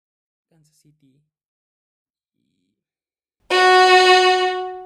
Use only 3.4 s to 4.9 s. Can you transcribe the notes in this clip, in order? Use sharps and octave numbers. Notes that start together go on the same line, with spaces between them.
F#4